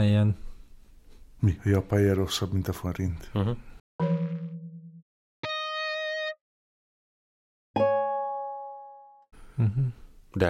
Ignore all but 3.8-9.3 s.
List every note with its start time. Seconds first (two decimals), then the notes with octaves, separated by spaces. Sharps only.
4.00 E3 F3 C#5
5.45 D#5
7.76 C#5 G#5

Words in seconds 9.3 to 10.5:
Uh-huh. De